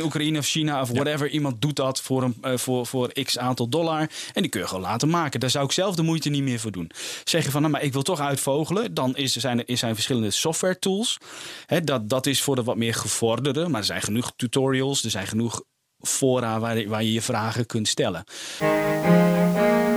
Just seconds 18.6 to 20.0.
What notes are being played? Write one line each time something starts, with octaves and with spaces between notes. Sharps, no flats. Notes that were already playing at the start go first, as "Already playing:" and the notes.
Already playing: D#3 G#3
F3 G#3
G#3 A#3